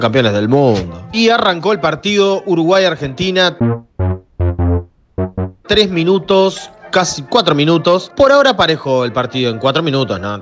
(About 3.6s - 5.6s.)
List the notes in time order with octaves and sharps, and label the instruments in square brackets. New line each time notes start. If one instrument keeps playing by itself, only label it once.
[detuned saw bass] A#2
F#2
F2
F2
F#2
F#2